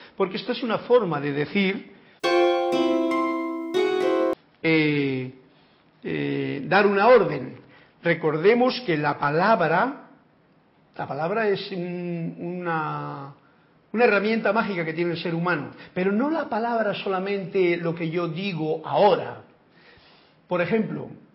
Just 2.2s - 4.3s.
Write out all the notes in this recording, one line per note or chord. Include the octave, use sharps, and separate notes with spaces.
F4 C5 G5 C#6
C4 E4
C6
F#4 G#4 F#5
E4 C5